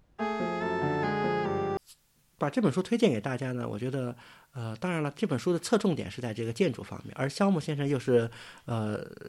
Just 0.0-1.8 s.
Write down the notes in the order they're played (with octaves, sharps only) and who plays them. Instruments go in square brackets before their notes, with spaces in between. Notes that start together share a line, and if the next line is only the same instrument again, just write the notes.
[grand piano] A3 [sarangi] G#4
[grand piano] F3
[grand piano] F#2 [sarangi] A4
[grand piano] D3
[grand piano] G#3 [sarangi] G#4
[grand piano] F3
[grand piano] G2 [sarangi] G4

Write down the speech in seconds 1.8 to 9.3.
把这本书推荐给大家呢，我觉得，呃，当然了，这本书的侧重点是在这个建筑方面，而肖木先生又是，呃，